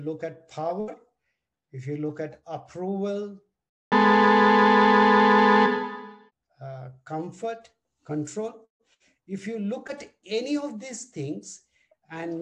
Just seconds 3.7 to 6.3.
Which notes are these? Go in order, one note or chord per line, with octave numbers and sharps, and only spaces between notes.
G#3 B3 A4